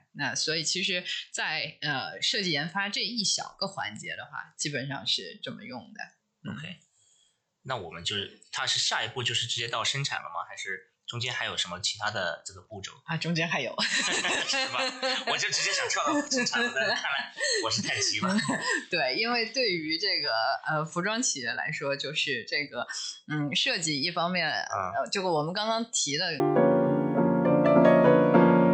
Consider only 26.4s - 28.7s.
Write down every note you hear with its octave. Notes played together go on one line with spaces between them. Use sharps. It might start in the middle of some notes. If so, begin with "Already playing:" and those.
Already playing: D3 F4 G4
F3 A#3 C#4 B4 C#5
D3
F3 A#3 C#4
D3 C5 D5
D5 E5
F3 A#3 C#4
C#5 D#5
D3 B4 C#5
F3 A#3 C#4